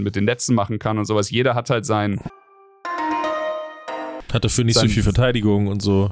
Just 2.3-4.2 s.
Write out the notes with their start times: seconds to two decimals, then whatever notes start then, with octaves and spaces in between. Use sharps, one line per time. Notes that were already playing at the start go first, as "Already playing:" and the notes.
Already playing: G4
2.85 F4
2.98 D#4
3.11 F4
3.24 D#5
3.88 C3 D#3 A#3